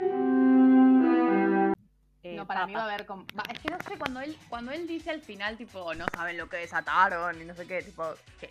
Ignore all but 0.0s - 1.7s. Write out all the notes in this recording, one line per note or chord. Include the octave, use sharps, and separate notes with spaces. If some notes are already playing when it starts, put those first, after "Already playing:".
Already playing: F#4 G4
C4
B3 E4
G3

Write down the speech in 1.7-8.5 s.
Eh, no, para mí va a haber como... Es que no sé, cuando él, cuando él dice al final, tipo, no saben lo que desataron y no sé qué, tipo,